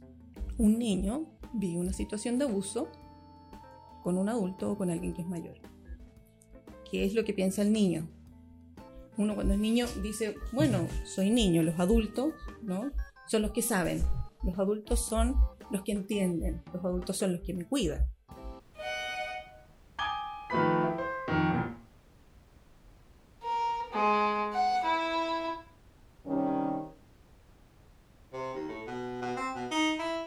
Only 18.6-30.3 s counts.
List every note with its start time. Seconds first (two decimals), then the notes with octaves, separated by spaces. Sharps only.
18.77 D#5 F#5
19.99 G5 G#5 D6 D#6 G#6 G7
20.50 D#3 F3 A3 B4 B5 B6
20.83 E4
20.98 C5
21.28 F2 D#3
21.50 A1 D#2 A#2
23.43 A#4
23.93 G#3
24.54 F#5
24.84 E4
26.26 C3 D#3 G3 C#4
28.33 C3
28.54 D#2
28.69 A2
28.87 B2
29.22 B2
29.37 C4
29.55 B2
29.71 D#4
29.99 E4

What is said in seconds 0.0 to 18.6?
Un niño vive una situación de abuso con un adulto o con alguien que es mayor. ¿Qué es lo que piensa el niño? Uno cuando es niño dice, bueno, soy niño, los adultos, ¿no? Son los que saben, los adultos son los que entienden, los adultos son los que me cuidan.